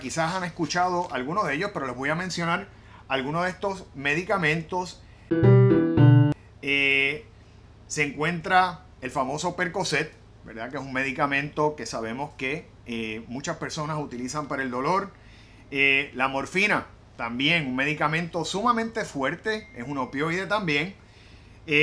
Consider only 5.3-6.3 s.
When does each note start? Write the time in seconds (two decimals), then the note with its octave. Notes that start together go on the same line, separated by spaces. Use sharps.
5.31 E3
5.42 B2 G3
5.70 E3 B3 D4
5.97 B2 D3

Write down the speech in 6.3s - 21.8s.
Eh, se encuentra el famoso Percocet, ¿verdad? Que es un medicamento que sabemos que eh, muchas personas utilizan para el dolor. Eh, la morfina, también un medicamento sumamente fuerte, es un opioide también.